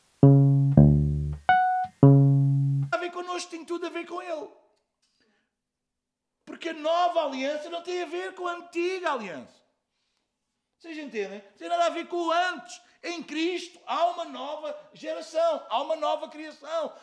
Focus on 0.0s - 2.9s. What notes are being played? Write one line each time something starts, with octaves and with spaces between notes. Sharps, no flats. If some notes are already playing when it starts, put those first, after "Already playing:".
C#3
D2
F#5
C#3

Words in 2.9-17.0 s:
a ver connosco, tem tudo a ver com Ele. Porque a nova aliança não tem a ver com a antiga aliança. Vocês entendem? Não tem nada a ver com o antes. Em Cristo há uma nova geração, há uma nova criação,